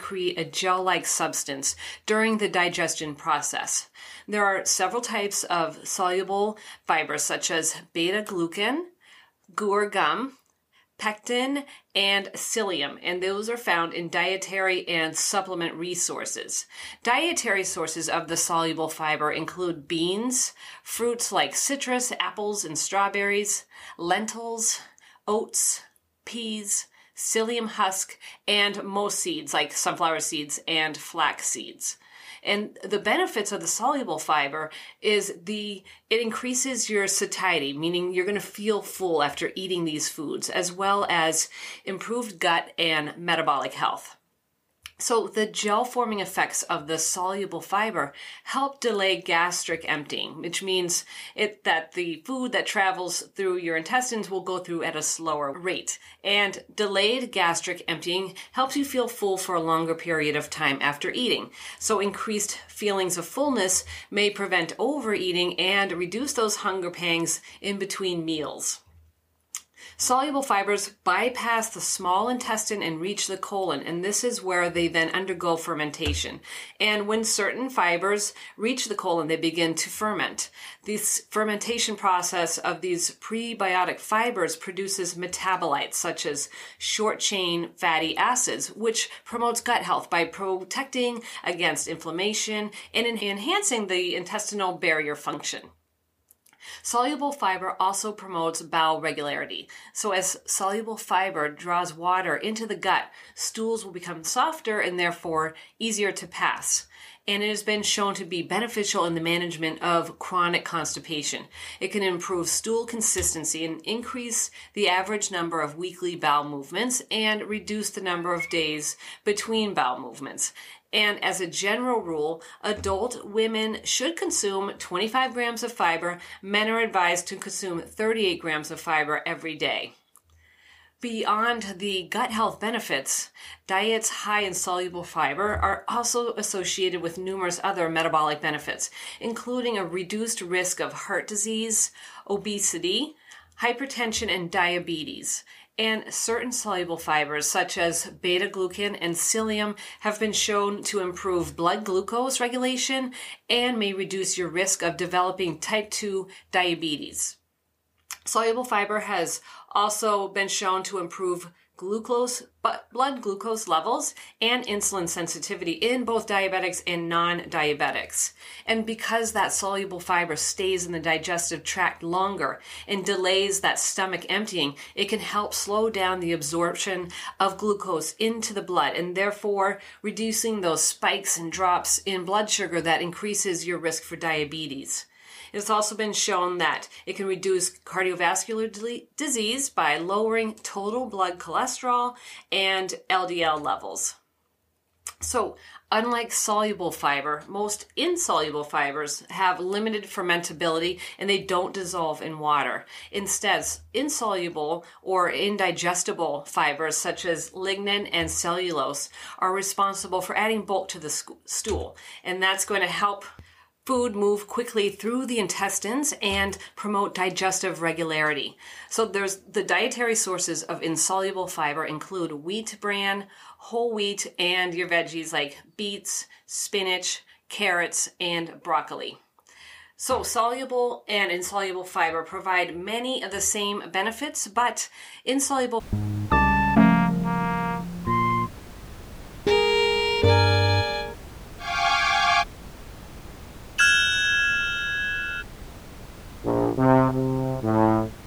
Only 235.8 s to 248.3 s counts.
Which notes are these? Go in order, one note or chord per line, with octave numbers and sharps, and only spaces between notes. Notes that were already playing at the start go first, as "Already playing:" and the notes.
G#2
C2 C#3 G3 G#3 A5 D6
F3 A3 A#3 C#4 A#4
A#3
A#2 C6 A#6
G#4 A#4
G2 A#4 D5 G#5
F5 G5 G#5 C#6 D6
F6 F#6 G#6 E7 F#7
A#1
C3
C3
A2